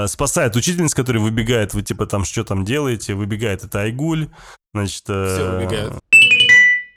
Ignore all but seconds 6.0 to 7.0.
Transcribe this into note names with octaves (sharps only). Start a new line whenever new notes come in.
E7
F#7
D#7
F#7
B6